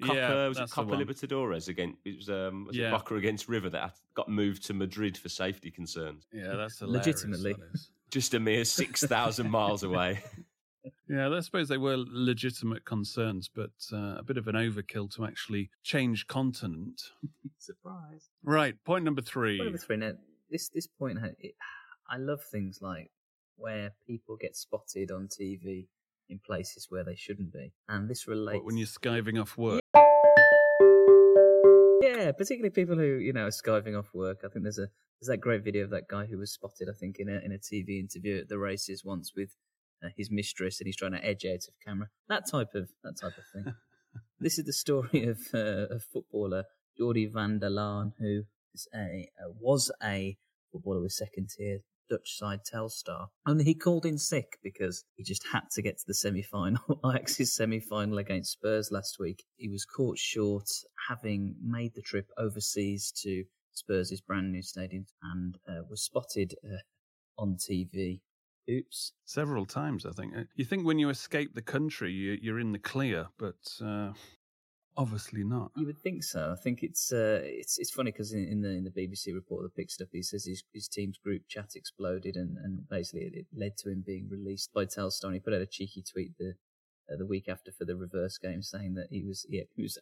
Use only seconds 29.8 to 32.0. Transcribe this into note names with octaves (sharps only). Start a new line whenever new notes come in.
D5 A5
D5
A6
D5
G4
G4
D5
G4